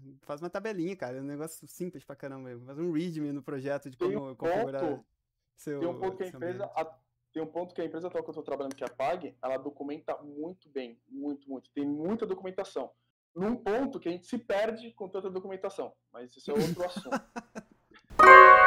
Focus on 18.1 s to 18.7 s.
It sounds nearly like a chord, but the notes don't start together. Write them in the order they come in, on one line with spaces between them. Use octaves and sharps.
D#5 F#4 C5 C#5